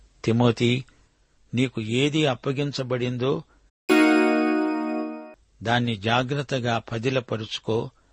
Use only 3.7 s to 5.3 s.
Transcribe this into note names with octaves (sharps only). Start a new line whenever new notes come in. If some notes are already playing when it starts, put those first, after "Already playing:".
A#3 D#4 F#4 D#7